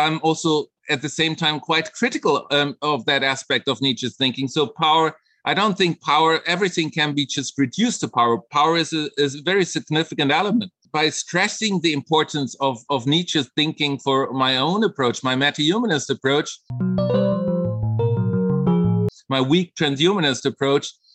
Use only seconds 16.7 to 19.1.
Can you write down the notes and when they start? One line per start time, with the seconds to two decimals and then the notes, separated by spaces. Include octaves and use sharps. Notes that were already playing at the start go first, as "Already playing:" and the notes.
Already playing: B2
16.80 F#3
16.98 B2 D5
17.10 B4
17.14 G3 C5
17.32 F3
17.48 F3
17.65 A2
17.83 A2
17.99 B2 A#4
18.17 F#3
18.33 F#3
18.50 C#3
18.67 F3 G#4
18.84 A2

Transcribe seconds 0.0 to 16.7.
i'm also at the same time quite critical um, of that aspect of nietzsche's thinking. So power i don't think power everything can be just reduced to power. Power is a, is a very significant element. By stressing the importance of, of nietzsche's thinking for my own approach my meta-humanist approach